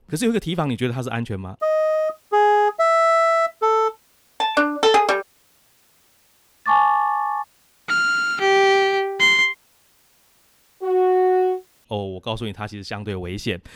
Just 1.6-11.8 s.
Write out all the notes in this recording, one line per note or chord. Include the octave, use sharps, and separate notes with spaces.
D#5
G#4
E5
A4
A5
D4
A4
G#4
G3
G#5 A5 C#6 D6 A6
F6
G4
C6
F#4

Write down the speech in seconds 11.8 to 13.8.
哦，我告诉你，它其实相对危险。